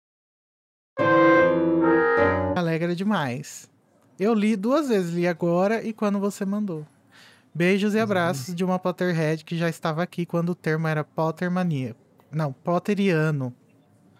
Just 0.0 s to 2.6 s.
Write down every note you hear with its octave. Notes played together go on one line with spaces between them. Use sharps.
D3 E3 C5
F2 E3
C4 G#4 A#4
F#2 D4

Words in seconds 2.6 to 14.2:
alegra demais. Eu li duas vezes, li agora e quando você mandou. Beijos e abraços de uma Potterhead que já estava aqui quando o termo era Pottermania. Não, Potteriano.